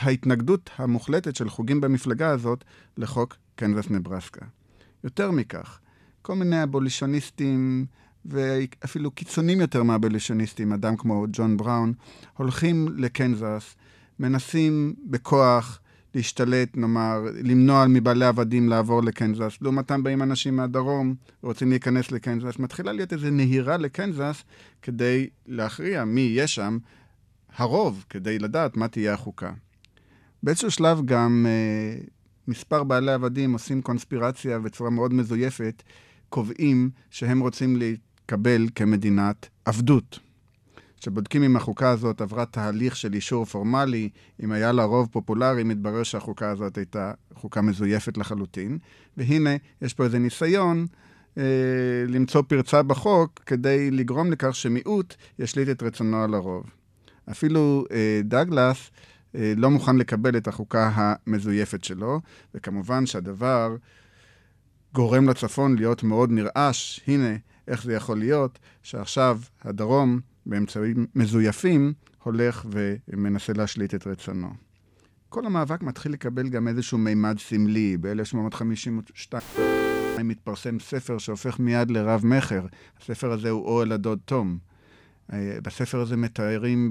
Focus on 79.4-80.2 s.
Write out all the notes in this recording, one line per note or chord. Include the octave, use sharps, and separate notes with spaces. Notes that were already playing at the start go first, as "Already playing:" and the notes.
A2 A3 C4 G4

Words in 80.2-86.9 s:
מתפרסם ספר שהופך מיד לרב-מכר. הספר הזה הוא אוהל הדוד תום. אה, בספר הזה מתארים